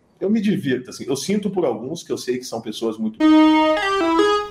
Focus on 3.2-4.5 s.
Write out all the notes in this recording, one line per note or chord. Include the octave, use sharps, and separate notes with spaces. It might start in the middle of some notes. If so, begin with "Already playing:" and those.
Already playing: D#4
G#4
G4
E4
G#4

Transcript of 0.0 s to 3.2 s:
eu me divirto, assim, eu sinto por alguns que eu sei que são pessoas muito